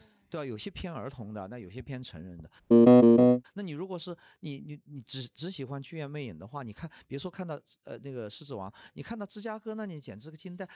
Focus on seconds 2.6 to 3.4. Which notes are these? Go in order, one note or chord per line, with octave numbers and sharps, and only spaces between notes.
A#2
B2
A#2
B2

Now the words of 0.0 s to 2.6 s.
对吧？有些偏儿童的，那有些偏成人的。